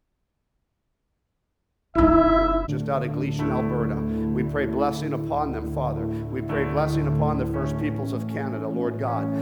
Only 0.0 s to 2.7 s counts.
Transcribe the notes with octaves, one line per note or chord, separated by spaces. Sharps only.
F#1 D#4 E4 E5